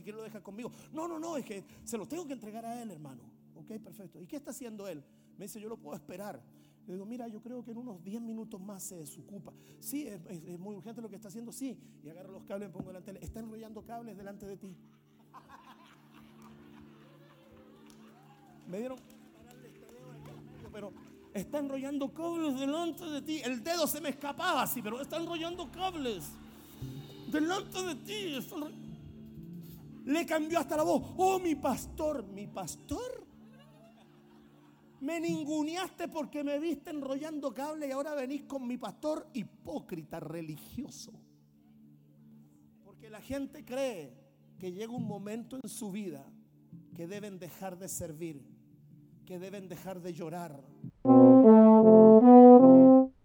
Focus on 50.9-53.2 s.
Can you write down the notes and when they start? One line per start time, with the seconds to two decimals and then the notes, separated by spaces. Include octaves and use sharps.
51.05 B2 C4
51.44 A3
51.82 C3 F3 A3
52.21 B3
52.59 C3 F3 C4